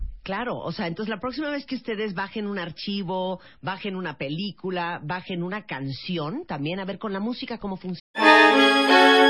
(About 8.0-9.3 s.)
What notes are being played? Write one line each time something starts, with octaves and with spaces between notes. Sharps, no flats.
A3 D#4 G#4 A6
C#4 G#4 G#6
C#4 F#4 A4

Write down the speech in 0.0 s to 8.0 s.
Claro, o sea, entonces la próxima vez que ustedes bajen un archivo, bajen una película, bajen una canción, también a ver con la música cómo funciona.